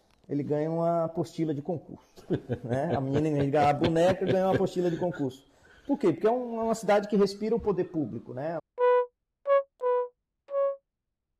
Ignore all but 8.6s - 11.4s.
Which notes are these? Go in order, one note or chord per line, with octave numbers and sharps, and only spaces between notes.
B4
C#5
B4
C#5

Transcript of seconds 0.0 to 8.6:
ele ganha uma apostila de concurso. né? A menina, em vez de ganhar a boneca, ganha uma apostila de concurso. Por quê? Porque é um- é uma cidade que respira o poder público, né?